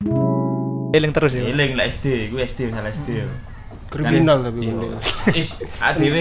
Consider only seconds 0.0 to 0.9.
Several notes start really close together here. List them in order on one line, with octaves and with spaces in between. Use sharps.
G#3 E4 C3 C#4 F#3